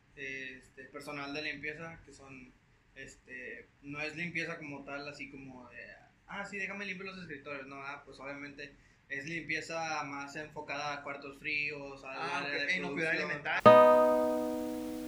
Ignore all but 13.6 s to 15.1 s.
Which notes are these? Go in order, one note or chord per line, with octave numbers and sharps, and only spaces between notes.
B3 D#4